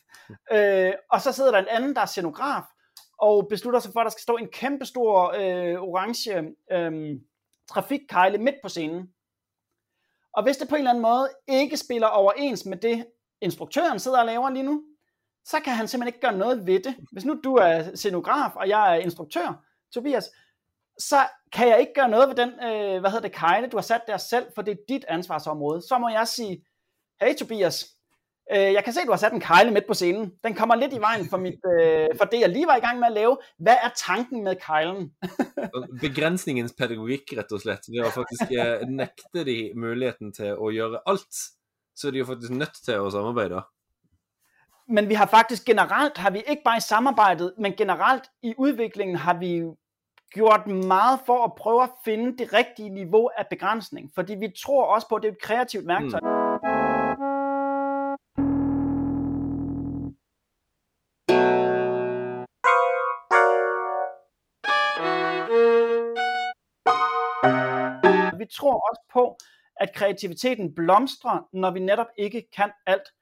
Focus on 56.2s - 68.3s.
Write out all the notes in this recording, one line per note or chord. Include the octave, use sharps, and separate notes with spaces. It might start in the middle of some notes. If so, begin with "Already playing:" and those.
G#3 B3 E4
D#2 A3 C4 E5 G#5
C#4
E1 C#4
B2 F#3 A3
B4 C5 F5 C#6 D#6
F#4 A#4 C#5 D5 F5 F#5
D5 G#5
E3 F#4
A#3 A#4
F#5
A#4 F#5 C6 D#6
C3 D#5 F#5 F#6
F#3 D#4 G4 A5 G#6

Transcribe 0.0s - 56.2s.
øh, og så sidder der en anden, der er scenograf, og beslutter sig for, at der skal stå en kæmpe stor øh, orange øh, trafikkejle midt på scenen. Og hvis det på en eller anden måde ikke spiller overens med det, instruktøren sidder og laver lige nu, så kan han simpelthen ikke gøre noget ved det. Hvis nu du er scenograf, og jeg er instruktør, Tobias, så kan jeg ikke gøre noget ved den, øh, hvad hedder det, kejle, du har sat der selv, for det er dit ansvarsområde. Så må jeg sige, hey Tobias, Øh, jeg kan se, at du har sat en kejle midt på scenen. Den kommer lidt i vejen for, mit, øh, for det, jeg lige var i gang med at lave. Hvad er tanken med kejlen? Begrensningens pedagogikk, rett og slett. Ved å faktisk eh, nekte de muligheten til å gjøre alt, så er de jo faktisk nødt til å samarbeide. Men vi har faktisk generelt, har vi ikke bare i samarbejdet, men generelt i udviklingen har vi gjort meget for at prøve at finde det rigtige niveau af begrænsning. Fordi vi tror også på, at det er et kreativt værktøj.